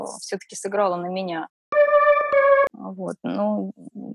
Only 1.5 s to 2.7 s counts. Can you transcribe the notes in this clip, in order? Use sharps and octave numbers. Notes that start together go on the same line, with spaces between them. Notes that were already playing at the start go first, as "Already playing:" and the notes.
D5
C#5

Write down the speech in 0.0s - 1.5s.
все-таки сыграло на меня.